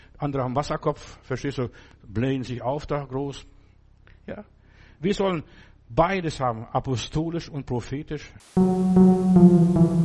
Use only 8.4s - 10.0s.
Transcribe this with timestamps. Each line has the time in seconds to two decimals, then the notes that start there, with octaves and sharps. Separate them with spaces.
8.57 F#3
8.96 F#3
9.36 F3
9.57 E3
9.76 E3